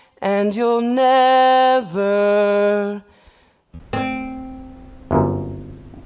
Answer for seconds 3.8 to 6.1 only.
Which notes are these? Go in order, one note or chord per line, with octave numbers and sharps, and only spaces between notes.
C4
G1 F#2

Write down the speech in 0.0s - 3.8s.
and you'll never